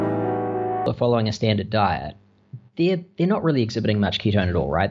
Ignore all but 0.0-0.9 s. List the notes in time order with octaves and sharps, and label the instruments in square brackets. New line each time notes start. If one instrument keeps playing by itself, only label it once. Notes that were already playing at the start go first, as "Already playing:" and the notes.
Already playing: [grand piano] A2 E3 G3 B3 D#4
[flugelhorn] F#4
F#4